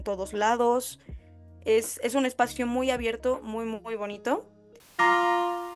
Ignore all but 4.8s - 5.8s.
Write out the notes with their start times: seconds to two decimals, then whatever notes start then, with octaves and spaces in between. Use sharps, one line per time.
4.99 F4 A#5 D6 A#6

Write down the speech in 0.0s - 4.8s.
todos lados. Es, es un espacio muy abierto, muy, muy bonito.